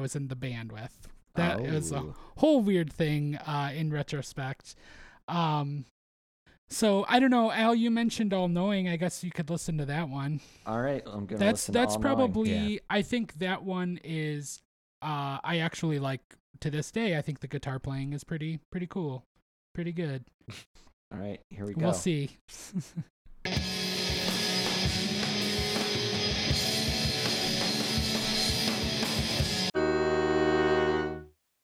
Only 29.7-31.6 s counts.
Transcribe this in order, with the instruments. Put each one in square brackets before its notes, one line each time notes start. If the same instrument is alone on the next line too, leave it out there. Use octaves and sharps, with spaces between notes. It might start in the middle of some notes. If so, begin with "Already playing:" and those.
[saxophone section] D#2 D#4 F#4